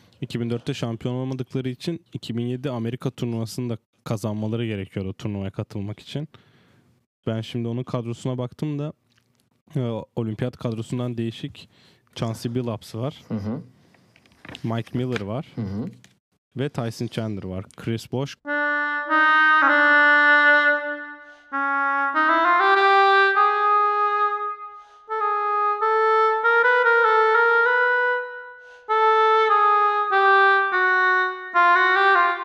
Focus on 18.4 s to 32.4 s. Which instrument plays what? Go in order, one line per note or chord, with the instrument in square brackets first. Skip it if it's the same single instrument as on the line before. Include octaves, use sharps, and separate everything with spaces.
[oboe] D4
D#4
C#4
D4
C#4
D#4
E4
F4
G4
G4
G#4
A4
G#4
A4
A#4
B4
A#4
A4
A#4
B4
A4
G#4
G4
F#4
F4
F#4
G4
F4